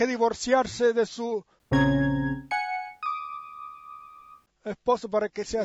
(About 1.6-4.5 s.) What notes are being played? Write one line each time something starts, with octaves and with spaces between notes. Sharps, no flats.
A#1 C#3 C4 C#4 A#5 G#6
F#5 G#5 C#7
D6 D#6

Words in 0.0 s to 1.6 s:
que divorciarse de su